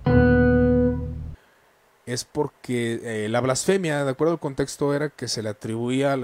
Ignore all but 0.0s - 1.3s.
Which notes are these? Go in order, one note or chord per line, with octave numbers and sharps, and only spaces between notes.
D#2 A#2 D3 B3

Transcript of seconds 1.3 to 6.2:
es porque eh, la blasfemia, de acuerdo al contexto, era que se le atribuía al